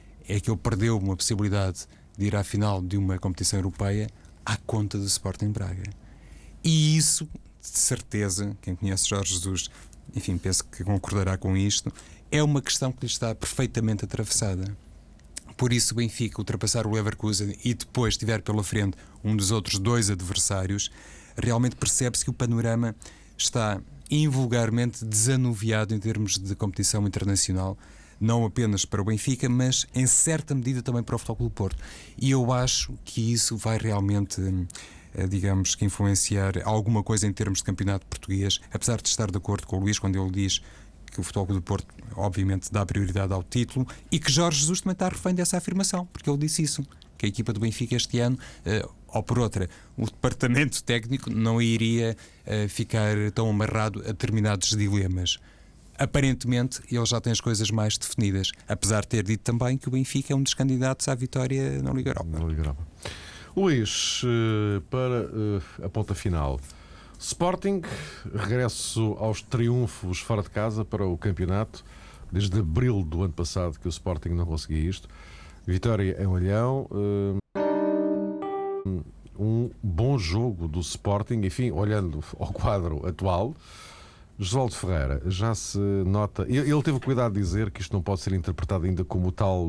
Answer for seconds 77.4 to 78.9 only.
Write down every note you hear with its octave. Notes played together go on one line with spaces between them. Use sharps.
G3 D4 D#4 D5
G4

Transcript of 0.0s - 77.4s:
É que ele perdeu uma possibilidade de ir à final de uma competição europeia à conta do Sporting Braga. E isso, de certeza, quem conhece Jorge Jesus, enfim, penso que concordará com isto, é uma questão que lhe está perfeitamente atravessada. Por isso, o Benfica ultrapassar o Leverkusen e depois tiver pela frente um dos outros dois adversários, realmente percebe-se que o panorama está invulgarmente desanuviado em termos de competição internacional, não apenas para o Benfica, mas em certa medida também para o Futebol do Porto. E eu acho que isso vai realmente eh, digamos que influenciar alguma coisa em termos de campeonato português, apesar de estar de acordo com o Luís quando ele diz que o Futebol do Porto, obviamente, dá prioridade ao título e que Jorge Jesus também está refém dessa afirmação, porque ele disse isso, que a equipa do Benfica este ano, uh, ou por outra, o departamento técnico não iria uh, ficar tão amarrado a determinados dilemas. Aparentemente, ele já tem as coisas mais definidas, apesar de ter dito também que o Benfica é um dos candidatos à vitória na Liga Europa. Na Liga Europa. Luís, uh, para a ponta final, Sporting, regresso aos triunfos fora de casa para o campeonato. Desde abril do ano passado que o Sporting não conseguia isto. Vitória em Olhão,